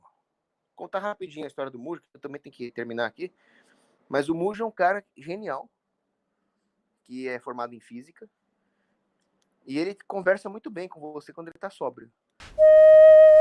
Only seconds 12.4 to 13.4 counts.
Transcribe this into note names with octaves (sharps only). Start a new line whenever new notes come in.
D#5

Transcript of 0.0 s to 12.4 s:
Vou contar rapidinho a história do Mujo, que eu também tenho que terminar aqui. Mas o Mujo é um cara genial que é formado em física. E ele conversa muito bem com você quando ele tá sóbrio.